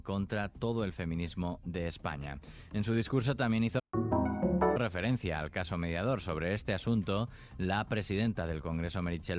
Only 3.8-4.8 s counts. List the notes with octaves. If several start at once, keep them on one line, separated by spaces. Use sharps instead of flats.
D#2 A2 F#4
E2 G#3 C4 D#4 E4
F#5
D2 F3 F#3
D4 E4 F#4 A4 D5 F#5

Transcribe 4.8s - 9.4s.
referencia al caso mediador. Sobre este asunto, la presidenta del Congreso, Merichel